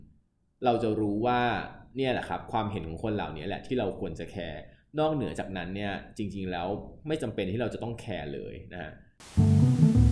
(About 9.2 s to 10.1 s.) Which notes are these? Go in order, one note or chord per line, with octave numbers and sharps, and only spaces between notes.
G2 D3 A3
C3 B3
D#3 E3 A3
C#2 A2 B3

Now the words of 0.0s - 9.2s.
ๆ เราจะรู้ว่าเนี่ยแหละครับความเห็นของคนเหล่านี้แหละที่เราควรจะแคร์นอกเหนือจากนั้นเนี่ยจริง ๆ แล้วไม่จำเป็นที่เราจะต้องแคร์เลยนะฮะ